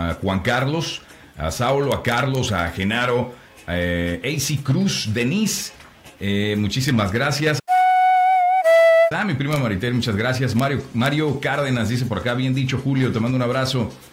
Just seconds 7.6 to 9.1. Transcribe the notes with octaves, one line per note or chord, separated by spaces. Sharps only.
F#5
E5